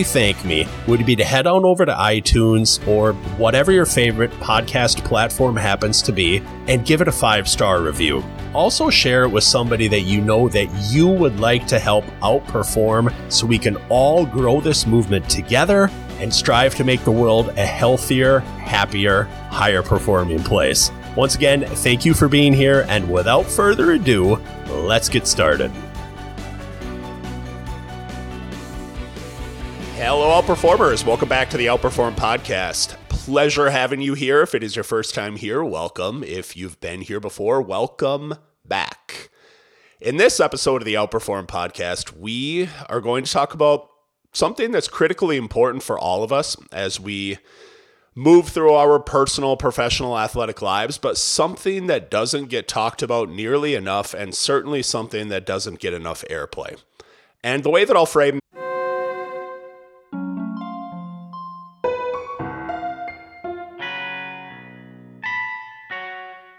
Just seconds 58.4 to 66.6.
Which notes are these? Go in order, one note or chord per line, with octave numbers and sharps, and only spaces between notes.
F#4 C5
F#3 G#3 C#4
A3 C#4
F5 C6
F3
C6
B4
C#6
C2
F5
C7
F4
C#3 F#3 B4
B1
A5 B5
F#4 C#5